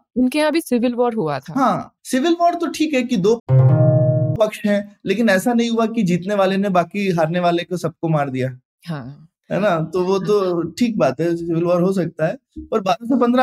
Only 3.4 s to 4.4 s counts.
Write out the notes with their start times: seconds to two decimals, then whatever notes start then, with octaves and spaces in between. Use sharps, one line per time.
3.48 C3
3.59 A#2
3.69 D#3